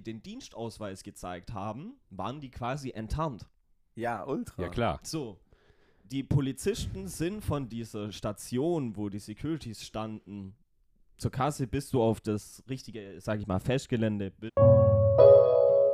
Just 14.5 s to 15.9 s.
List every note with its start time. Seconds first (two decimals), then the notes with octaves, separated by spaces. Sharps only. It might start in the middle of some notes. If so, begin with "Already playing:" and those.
14.57 F2 G#2 B2 C#5
15.18 G#4 B4 C#5 D#5 E5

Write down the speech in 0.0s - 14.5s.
den Dienstausweis gezeigt haben, waren die quasi enttarnt. Ja, ultra. Ja, klar. So, die Polizisten sind von dieser Station, wo die Securities standen, zur Kasse, bis du auf das richtige, sag ich mal, Festgelände